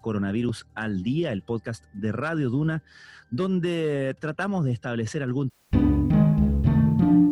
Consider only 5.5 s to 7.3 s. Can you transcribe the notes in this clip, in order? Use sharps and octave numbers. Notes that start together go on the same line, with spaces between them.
C#2 F#2 B3 D4
D#3 G#3
C#2
F#2 C3 D#3 A3
F3 D4